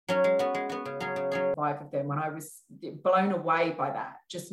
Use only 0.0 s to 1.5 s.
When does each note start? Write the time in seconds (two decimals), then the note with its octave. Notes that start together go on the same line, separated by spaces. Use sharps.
0.08 F#3 C#4 F#4
0.24 G#3
0.39 B3 F#4
0.55 G#3
0.69 B3 F#4
0.85 C#3
1.00 F#3 C#4 G#4
1.16 C#3
1.31 F#3 C#4 G#4